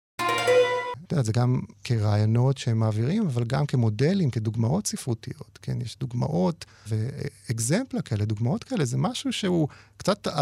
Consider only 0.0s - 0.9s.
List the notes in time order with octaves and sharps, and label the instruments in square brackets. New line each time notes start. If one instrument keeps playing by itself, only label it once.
[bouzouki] F4
A#4
F5
B4